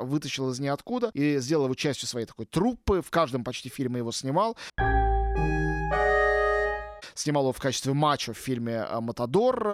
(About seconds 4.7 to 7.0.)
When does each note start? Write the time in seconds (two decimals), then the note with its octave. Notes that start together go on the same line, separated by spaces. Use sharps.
4.78 A1 G4 G5 G#6
5.35 D#3 G4 G#5
5.91 G#4 D5 D#5 F#5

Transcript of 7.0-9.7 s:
Снимал его в качестве мачо в фильме а, «Матадор».